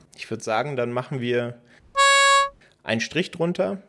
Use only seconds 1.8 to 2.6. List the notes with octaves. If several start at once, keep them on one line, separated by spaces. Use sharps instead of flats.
C#5